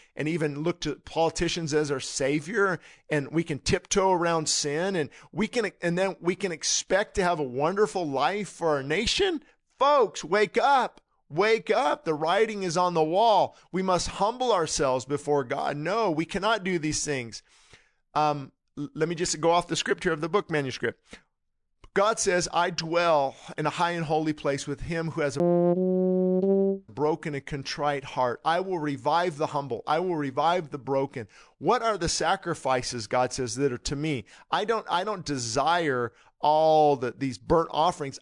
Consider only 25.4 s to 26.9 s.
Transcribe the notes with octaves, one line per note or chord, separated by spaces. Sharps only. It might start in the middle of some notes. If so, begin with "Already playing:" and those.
Already playing: F3
F#3
G3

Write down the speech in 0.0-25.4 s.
and even look to politicians as our savior. And we can tiptoe around sin and we can, and then we can expect to have a wonderful life for our nation. Folks, wake up. Wake up. The writing is on the wall. We must humble ourselves before God. No, we cannot do these things. Um, let me just go off the script here of the book manuscript. God says, I dwell in a high and holy place with him who has a